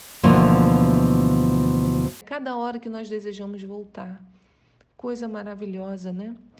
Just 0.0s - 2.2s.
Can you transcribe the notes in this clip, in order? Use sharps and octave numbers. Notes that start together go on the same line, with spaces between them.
D2 B2 E3 F3 A#3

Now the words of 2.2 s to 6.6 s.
Cada hora que nós desejamos voltar. Coisa maravilhosa, né?